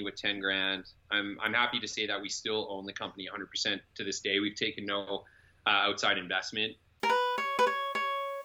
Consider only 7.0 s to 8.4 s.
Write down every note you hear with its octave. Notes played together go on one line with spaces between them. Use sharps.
A#4
B4
C#5
B4
C#5
C#5